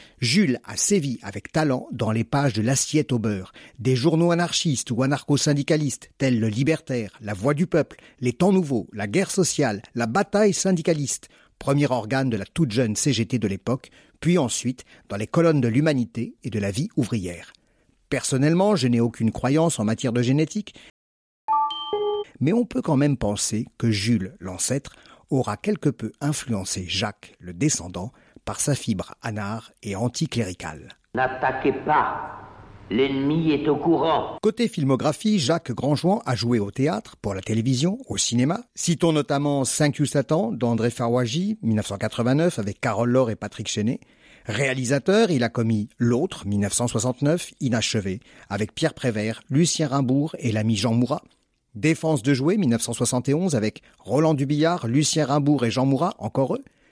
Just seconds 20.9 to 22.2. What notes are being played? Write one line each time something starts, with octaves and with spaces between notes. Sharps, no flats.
A5 D6
G7
G#4